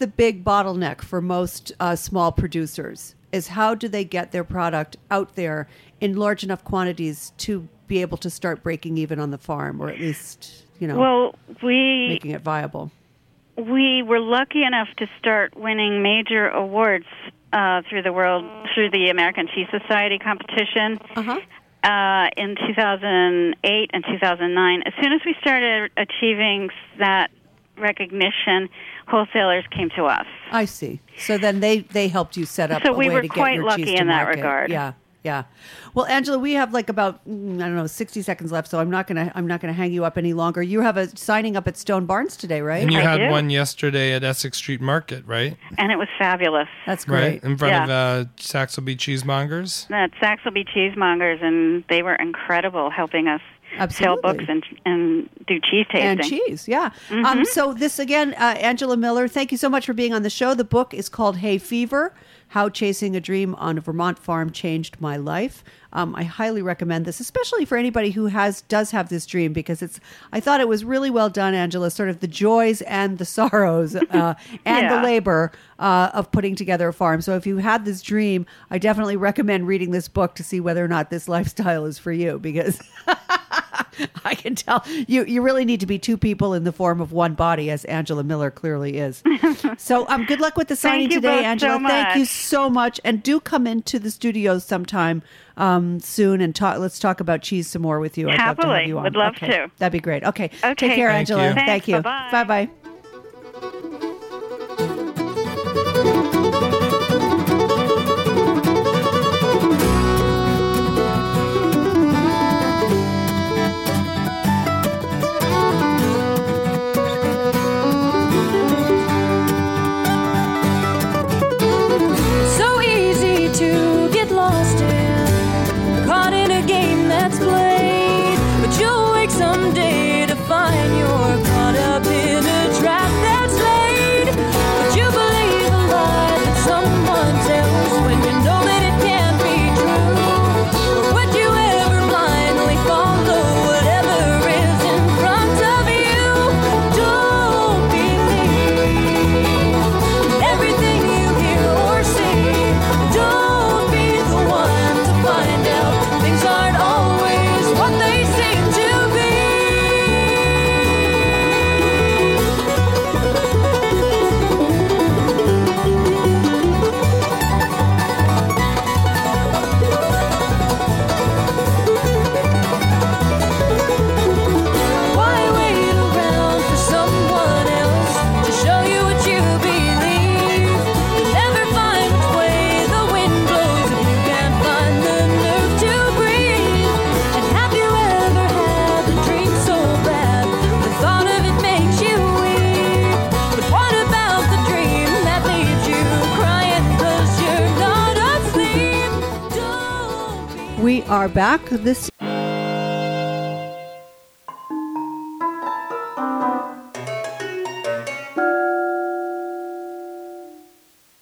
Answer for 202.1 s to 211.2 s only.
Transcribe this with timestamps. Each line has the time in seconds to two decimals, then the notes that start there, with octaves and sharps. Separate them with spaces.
202.21 G#2 D#3 G#3 C5 F5
204.48 C6
204.70 D#4
204.96 A#5
205.41 E4
205.62 A5 A#5
205.90 A#4 E6
206.17 C4 D4
206.40 B3 D4 C5
206.95 B2
207.07 A3
207.24 G#5
207.40 F#4
207.65 A#5
207.84 A#2
208.07 C#4
208.36 D#4 F4 D5 F#5 F6 G#6